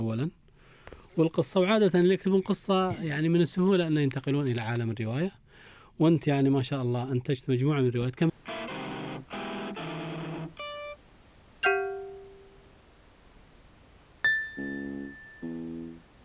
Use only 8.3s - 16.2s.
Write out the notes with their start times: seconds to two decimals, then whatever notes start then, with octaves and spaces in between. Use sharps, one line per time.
8.48 A3 A#3 E4 F4
8.68 C3 D#3 G3 F#4 C5
9.33 G3 G#3 B3 E4 F#4 G4
9.76 D#3 E3 D4 F4 A4
10.59 D5
11.63 G4 F5 F#5 F6 G6 F7
14.24 A6
14.57 C#2
15.42 E2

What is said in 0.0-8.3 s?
اولا. والقصة وعادة اللي يكتبون قصة يعني من السهولة أن ينتقلون إلى عالم الرواية. وانت يعني ما شاء الله انتجت مجموعة من الروايات كم